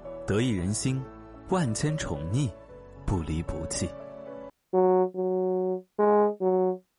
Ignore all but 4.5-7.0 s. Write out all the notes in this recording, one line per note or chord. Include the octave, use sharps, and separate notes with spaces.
F#3
F#3
G#3
F#3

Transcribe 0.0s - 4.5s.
得一人心，万千宠溺，不离不弃。